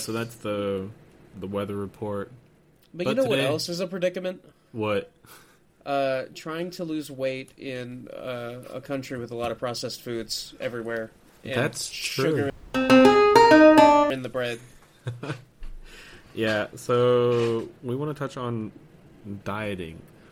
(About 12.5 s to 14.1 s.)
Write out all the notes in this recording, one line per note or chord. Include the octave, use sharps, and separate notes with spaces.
C4
C4
G#4
A#4
D#4
D4